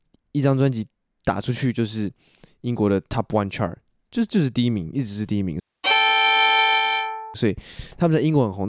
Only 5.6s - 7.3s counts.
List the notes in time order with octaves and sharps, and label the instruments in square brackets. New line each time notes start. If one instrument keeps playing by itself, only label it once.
[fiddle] A4 G5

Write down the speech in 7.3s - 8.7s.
所以他们在英国很红。